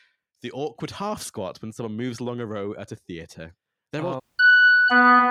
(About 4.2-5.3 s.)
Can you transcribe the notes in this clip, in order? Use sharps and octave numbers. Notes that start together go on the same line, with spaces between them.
F#6
B3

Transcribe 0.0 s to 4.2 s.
The awkward half squat when someone moves along a row at a theatre. They're all Oh.